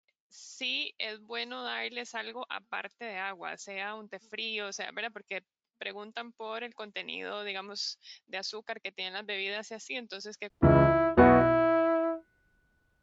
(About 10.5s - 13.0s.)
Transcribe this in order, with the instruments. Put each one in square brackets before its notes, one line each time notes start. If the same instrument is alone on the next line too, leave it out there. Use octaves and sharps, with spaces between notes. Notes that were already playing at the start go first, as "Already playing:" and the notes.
[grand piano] C#2 C#3 E3 [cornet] E4
[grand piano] B1 B2 B3 F#4 [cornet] E4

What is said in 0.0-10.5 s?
sí es bueno darles algo aparte de agua, sea un té frío, o sea, ¿verdad? Porque preguntan por el contenido, digamos, de azúcar que tienen las bebidas y así, entonces, ¿qué,